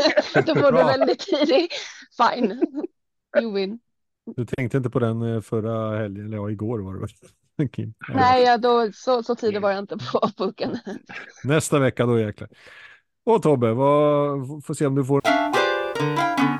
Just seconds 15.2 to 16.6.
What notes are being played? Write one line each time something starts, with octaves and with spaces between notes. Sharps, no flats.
C#4 D4 E5 F5 G5
F4 G4 G#4 B4 C5 D5
D3 A#4
E4 F5 G5
D3 B3 C#4